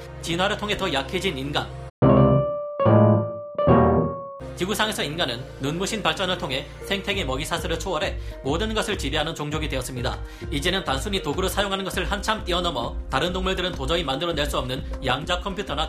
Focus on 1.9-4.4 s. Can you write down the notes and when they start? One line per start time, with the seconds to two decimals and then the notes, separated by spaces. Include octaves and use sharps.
2.02 C#2 C3 E3 D5
2.09 C#5
2.17 D5
2.80 C#5
2.85 A2 F3 G#3 D5
3.58 D5
3.67 E2 B2 G3 A#3 C#5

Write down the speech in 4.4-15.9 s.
지구상에서 인간은 눈부신 발전을 통해 생태계 먹이 사슬을 초월해 모든 것을 지배하는 종족이 되었습니다. 이제는 단순히 도구로 사용하는 것을 한참 뛰어넘어 다른 동물들은 도저히 만들어낼 수 없는 양자 컴퓨터나